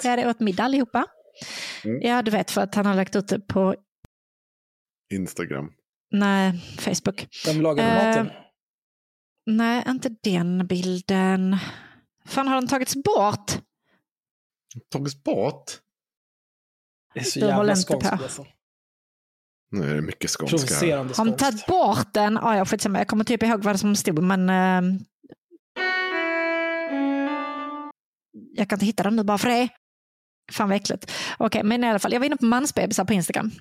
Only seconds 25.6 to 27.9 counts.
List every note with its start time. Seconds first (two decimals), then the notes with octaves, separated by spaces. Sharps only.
25.76 F#4
26.14 E4
26.89 C#4
27.26 D4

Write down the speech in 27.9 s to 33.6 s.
jag kan inte hitta den nu bara för det. Fan vad äckligt. Okej, men i alla fall. Jag var inne på mansbebisar på Instagram.